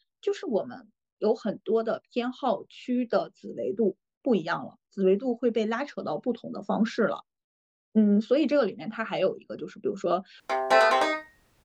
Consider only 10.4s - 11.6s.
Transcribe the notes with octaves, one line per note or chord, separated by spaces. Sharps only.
C3
A3 C4
B3
C3 C4
D#4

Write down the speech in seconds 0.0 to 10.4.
就是我们有很多的偏好区的子维度不一样了，子维度会被拉扯到不同的方式了。嗯，所以这个里面它还有一个就是，比如说，